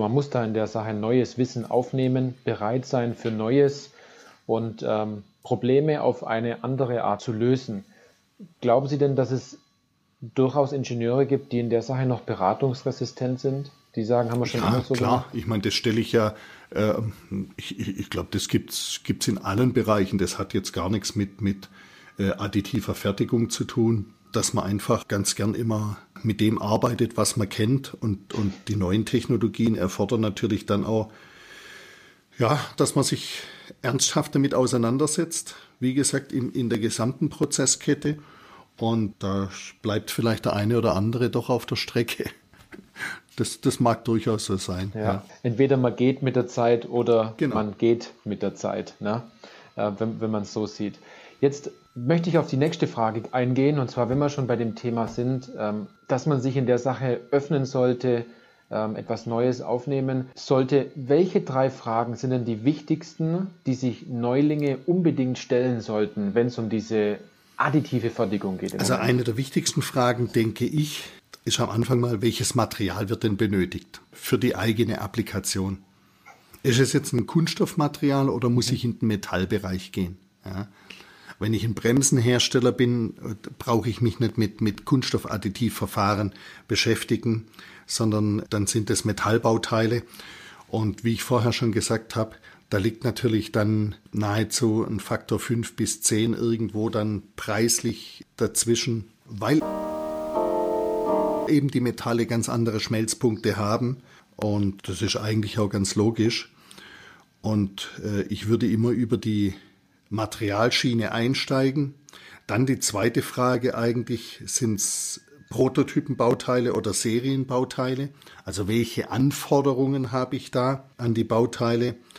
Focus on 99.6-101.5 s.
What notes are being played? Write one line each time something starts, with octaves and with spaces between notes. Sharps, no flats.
G3 A#3 D#4 A#4
F3 A3 D#4 A#4
D#3 G3 A#3 D4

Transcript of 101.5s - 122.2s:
eben die Metalle ganz andere Schmelzpunkte haben. Und das ist eigentlich auch ganz logisch. Und äh, ich würde immer über die Materialschiene einsteigen. Dann die zweite Frage eigentlich, sind es Prototypenbauteile oder Serienbauteile? Also welche Anforderungen habe ich da an die Bauteile?